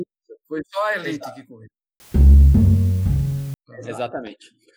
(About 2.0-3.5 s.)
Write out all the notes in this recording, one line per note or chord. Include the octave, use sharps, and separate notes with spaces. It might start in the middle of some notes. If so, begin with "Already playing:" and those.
C#2
F#2
C#3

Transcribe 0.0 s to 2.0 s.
foi só a elite Exato. que correu.